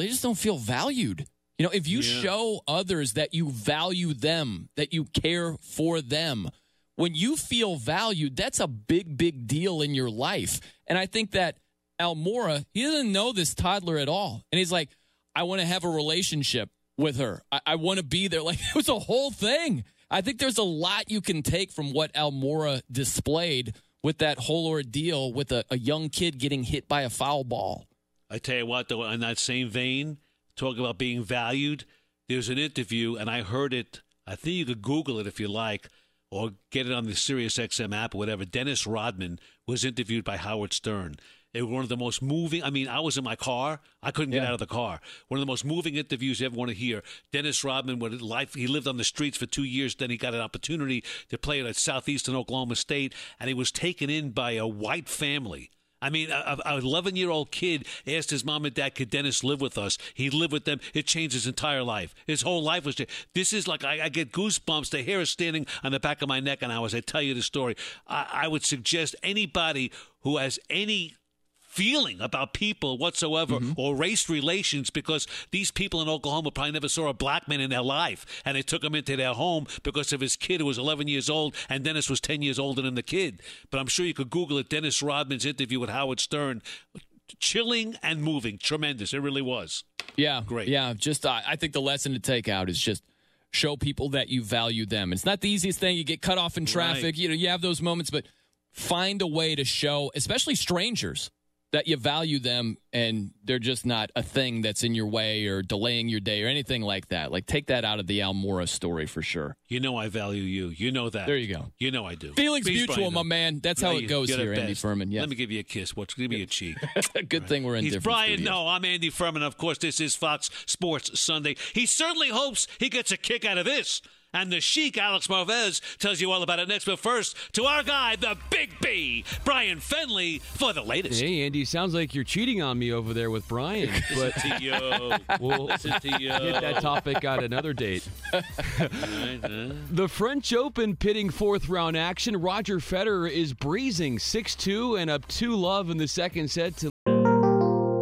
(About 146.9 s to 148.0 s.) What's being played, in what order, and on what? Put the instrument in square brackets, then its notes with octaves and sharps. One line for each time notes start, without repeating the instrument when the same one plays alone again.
[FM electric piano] A#2 G3 A#3 C5
A#4
G4
F4